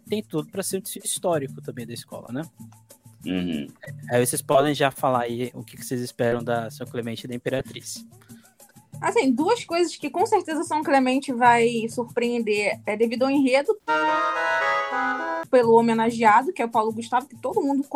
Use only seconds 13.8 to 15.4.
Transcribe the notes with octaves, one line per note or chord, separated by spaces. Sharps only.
D#4 A#4 A#5
E4 C5 D#5 D#6
B4 E5 G#5 A#5
G#4 C#5 B5 C#6
C4 G#4 B4
E4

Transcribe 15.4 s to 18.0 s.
pelo homenageado, que é o Paulo Gustavo, que todo mundo